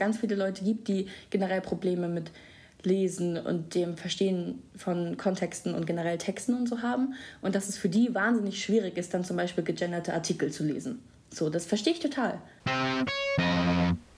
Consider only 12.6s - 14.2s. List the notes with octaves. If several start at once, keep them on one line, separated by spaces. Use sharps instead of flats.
C4 G4
C#5
F2 D#5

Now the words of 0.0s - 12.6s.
ganz viele Leute gibt, die generell Probleme mit Lesen und dem Verstehen von Kontexten und generell Texten und so haben. Und dass es für die wahnsinnig schwierig ist, dann zum Beispiel gegenderte Artikel zu lesen. So, das verstehe ich total.